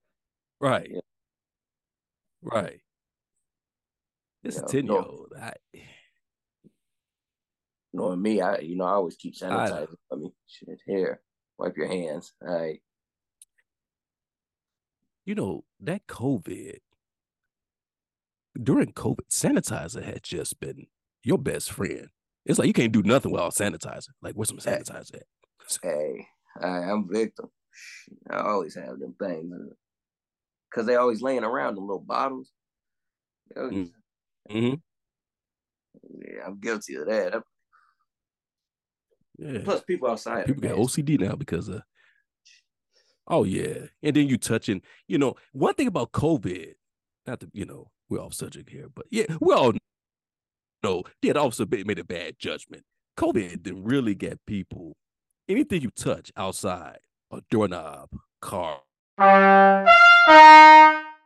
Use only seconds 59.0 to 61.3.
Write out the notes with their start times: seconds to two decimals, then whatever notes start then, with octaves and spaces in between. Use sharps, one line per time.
59.20 G3
59.86 F5
60.28 D#4